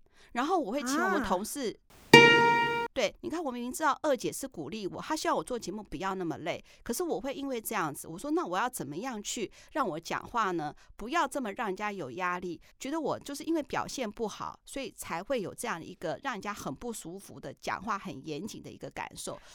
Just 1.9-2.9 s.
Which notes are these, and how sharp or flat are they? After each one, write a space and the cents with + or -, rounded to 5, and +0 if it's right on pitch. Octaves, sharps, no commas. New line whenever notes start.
A#4 +10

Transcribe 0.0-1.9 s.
然后我会请我们同事。